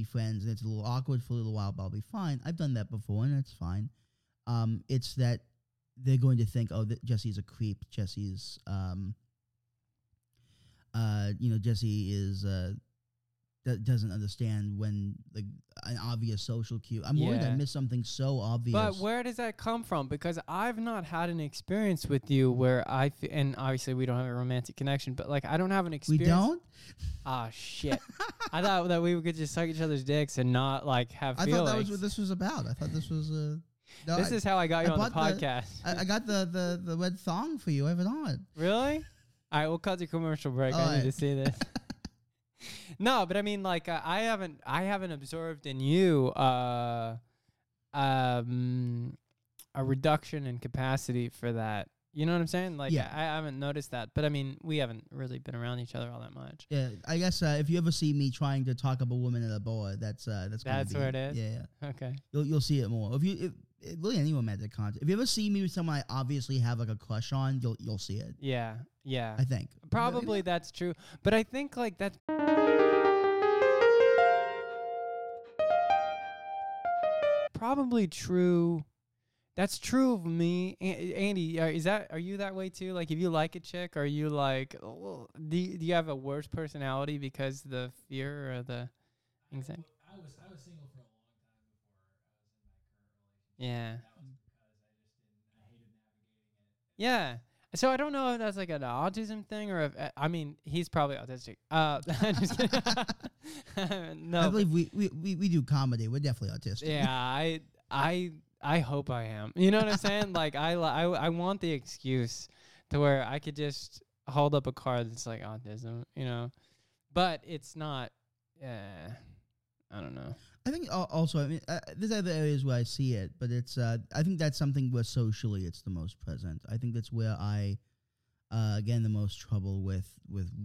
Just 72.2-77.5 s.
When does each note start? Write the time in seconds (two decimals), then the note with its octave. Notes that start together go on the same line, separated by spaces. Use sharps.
72.29 D#4
72.39 D4
72.47 D#4
72.57 G#4
72.67 A#4
72.79 G4
72.93 G4
73.05 G4
73.24 G4
73.42 G#4
73.62 C5
73.81 A#4
74.00 C5
74.18 F5
75.59 D#5
75.70 F5
75.90 G5
76.85 F5
77.03 D#5
77.23 D5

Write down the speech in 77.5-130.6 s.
probably true. That's true of me, Andy. uh, Is that are you that way too? Like, if you like a chick, are you like, oh, do you, do you have a worse personality because the fear or the anxiety? I was I was single for a long time before I was in my current relationship. Yeah, That was because I just didn't I hated navigating it. yeah. So I don't know if that's like an autism thing or if I mean he's probably autistic. Uh, I'm just kidding. no, I believe we, we, we, we do comedy. We're definitely autistic. yeah i i i hope i am you know what i'm saying like I, I i want the excuse to where i could just hold up a card that's like autism you know but it's not uh i don't know I think also, I mean, uh, there's other areas where I see it, but it's, uh, I think that's something where socially it's the most present. I think that's where I, uh, again, the most trouble with, with